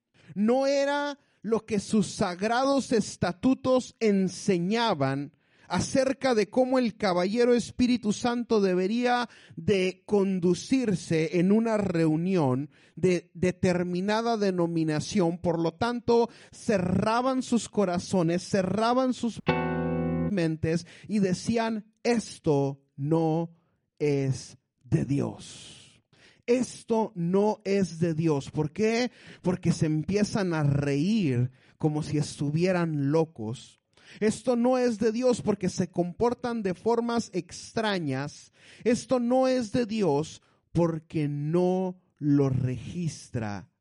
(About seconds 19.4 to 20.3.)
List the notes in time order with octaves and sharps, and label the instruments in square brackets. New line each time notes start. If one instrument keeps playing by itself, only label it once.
[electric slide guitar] E2 C4 F#4 B4 F#5 A5